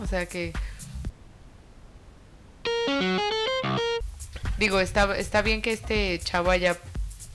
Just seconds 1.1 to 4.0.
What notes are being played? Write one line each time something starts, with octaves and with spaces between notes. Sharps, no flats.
A#4
C#4
F#3
G#4
A4
C5
C2
A#4